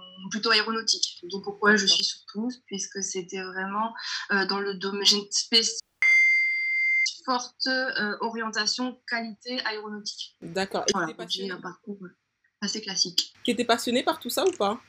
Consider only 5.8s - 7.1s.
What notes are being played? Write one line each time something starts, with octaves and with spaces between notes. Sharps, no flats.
C7